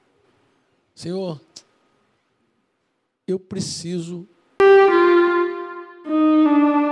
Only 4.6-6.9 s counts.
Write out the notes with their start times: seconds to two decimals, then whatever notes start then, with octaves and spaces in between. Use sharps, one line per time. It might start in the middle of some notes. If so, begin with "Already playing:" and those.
Already playing: G4
4.91 F4
6.07 D#4
6.45 D4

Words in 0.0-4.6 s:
Senhor, eu preciso